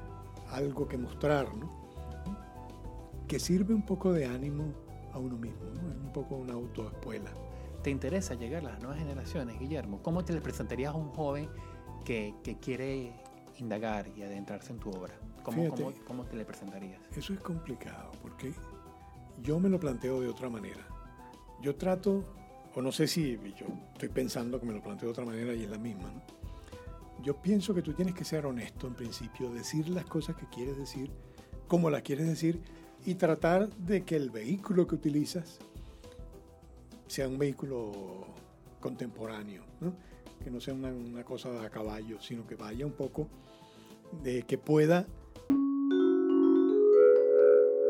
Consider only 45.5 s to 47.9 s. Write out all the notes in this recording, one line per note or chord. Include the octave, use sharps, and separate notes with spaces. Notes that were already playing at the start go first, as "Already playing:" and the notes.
Already playing: C#4
F#4
E4
C#4
E4
F#4
G#4
B4
C#5
C#5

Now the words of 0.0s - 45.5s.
algo que mostrar, ¿no? que sirve un poco de ánimo a uno mismo, ¿no? es un poco una autoespuela. ¿Te interesa llegar a las nuevas generaciones, Guillermo? ¿Cómo te le presentarías a un joven que, que quiere indagar y adentrarse en tu obra? ¿Cómo, Fíjate. cómo, cómo te le presentarías? Eso es complicado porque yo me lo planteo de otra manera. Yo trato, o no sé si yo estoy pensando que me lo planteo de otra manera y es la misma. Yo pienso que tú tienes que ser honesto en principio, decir las cosas que quieres decir, como las quieres decir, y tratar de que el vehículo que utilizas sea un vehículo contemporáneo, que no sea una, una cosa a caballo, sino que vaya un poco de que pueda